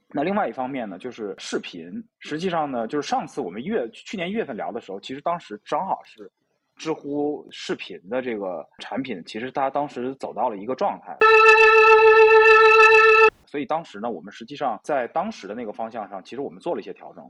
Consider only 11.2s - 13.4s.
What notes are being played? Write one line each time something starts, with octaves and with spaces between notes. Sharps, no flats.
A4 A5 E6